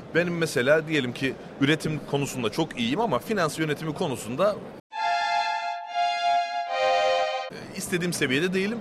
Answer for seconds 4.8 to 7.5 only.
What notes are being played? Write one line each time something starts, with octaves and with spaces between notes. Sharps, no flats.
F5 G#5 A5
F5 G#5
C5 D#5 F5 G5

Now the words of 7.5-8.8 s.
e, istediğim seviyede değilim.